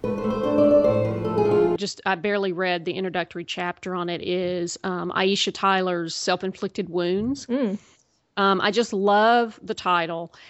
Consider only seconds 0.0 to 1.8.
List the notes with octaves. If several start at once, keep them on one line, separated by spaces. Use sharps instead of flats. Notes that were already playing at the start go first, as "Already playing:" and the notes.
A3 B4
C5
A3
C5
D4 C5
D5
A3
D5
A2 C5
F3 B4
A3 A4
G#4
F3
F4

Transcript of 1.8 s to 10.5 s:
just I barely read the introductory chapter on it, is um, Aisha Tyler's Self Inflicted Wounds. Mm. Um, I just love the title.